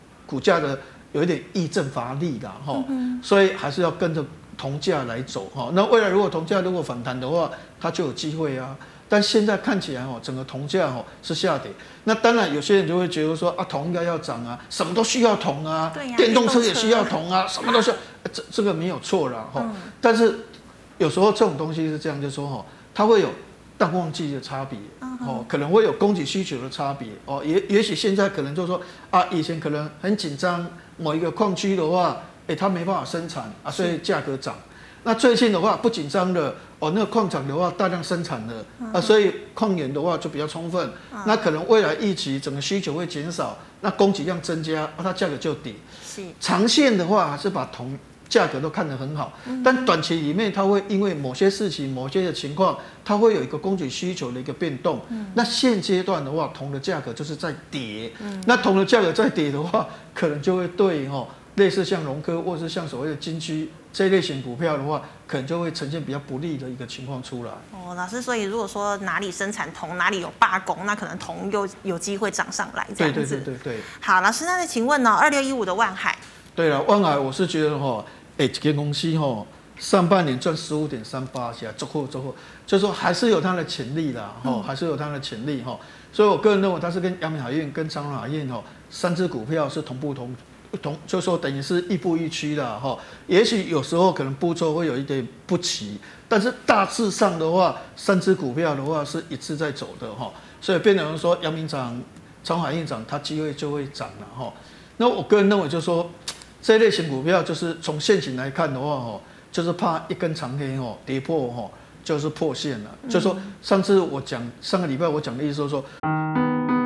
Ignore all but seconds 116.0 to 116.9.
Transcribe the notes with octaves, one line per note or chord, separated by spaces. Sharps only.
D#3
B3
B3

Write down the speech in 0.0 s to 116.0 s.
股价的有一点抑制乏力的哈，所以还是要跟着铜价来走哈。那未来如果铜价如果反弹的话，它就有机会啊。但现在看起来哦，整个铜价哦是下跌。那当然有些人就会觉得说啊，铜应该要涨啊，什么都需要铜啊，对呀，电动车也需要铜啊，什么都需要。这这个没有错啦哈。但是有时候这种东西是这样，就是说哈，它会有淡旺季的差别哦，可能会有供给需求的差别哦。也也许现在可能就是说啊，以前可能很紧张某一个矿区的话，哎，它没办法生产啊，所以价格涨。那最近的话不紧张的哦，那个矿场的话大量生产的啊，所以矿源的话就比较充分。那可能未来预期整个需求会减少，那供给量增加，它价格就低。是长线的话还是把铜价格都看得很好，但短期里面它会因为某些事情、某些的情况，它会有一个供给需求的一个变动。那现阶段的话，铜的价格就是在跌。那铜的价格在跌的话，可能就会对哦。类似像融科，或是像所谓的金居这一类型股票的话，可能就会呈现比较不利的一个情况出来。哦，老师，所以如果说哪里生产铜，哪里有罢工，那可能铜又有机会涨上来，这样子。对对对对对。好，老师，那再请问呢？二六一五的万海。对了，万海，我是觉得哈，哎，这间公司哈，上半年赚十五点三八，起来走货走货，就是说还是有它的潜力的哈，还是有它的潜力哈。所以我个人认为，它是跟阳明海运、跟长荣海运哈三只股票是同步同。同就说等于是亦步亦趋的哈，也许有时候可能步骤会有一点不齐，但是大致上的话，三只股票的话是一致在走的哈，所以变成说阳明涨、长海运涨，它机会就会涨了哈。那我个人认为就是说，这类型股票就是从现行来看的话哈，就是怕一根长黑哦跌破哈，就是破线了。就说上次我讲上个礼拜我讲的意思就是说，